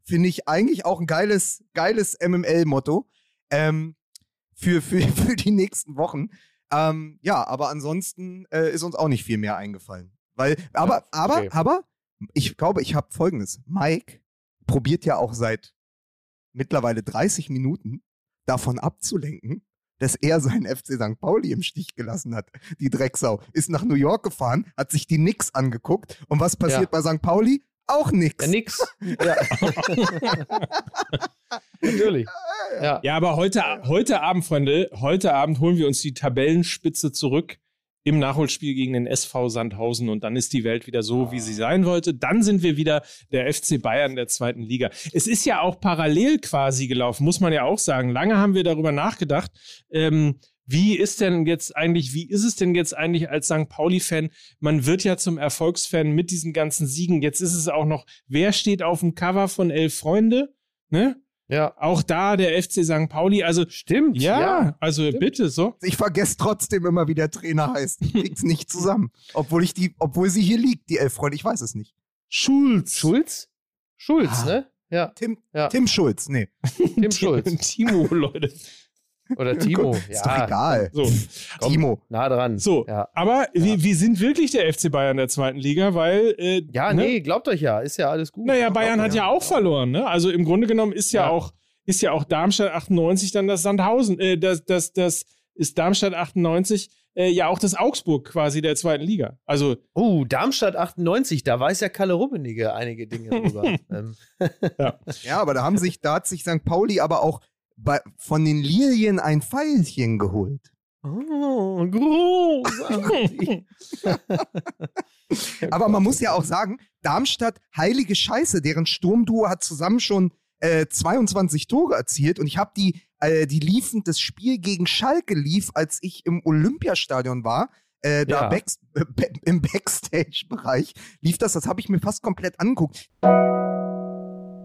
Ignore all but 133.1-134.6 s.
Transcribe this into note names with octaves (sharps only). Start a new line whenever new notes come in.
F#3 E4 B4 D#5 F#5